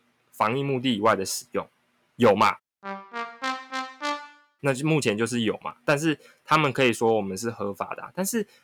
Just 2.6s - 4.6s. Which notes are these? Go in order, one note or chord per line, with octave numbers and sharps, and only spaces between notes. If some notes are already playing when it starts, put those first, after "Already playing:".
G3
A#3
C4
C4
D4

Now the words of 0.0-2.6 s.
防疫目的以外的使用？有嘛？